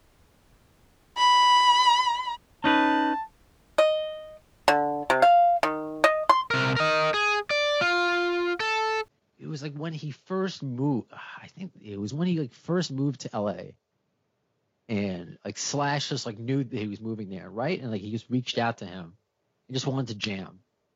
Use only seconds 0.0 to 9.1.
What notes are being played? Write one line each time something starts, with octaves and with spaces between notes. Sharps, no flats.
B5
C#4 D#4 B4 A5
D#5
D3
C3
F5
D#3
D#5
C6
C3 A#4
A#4 D#5
G#4
D5
F4
A4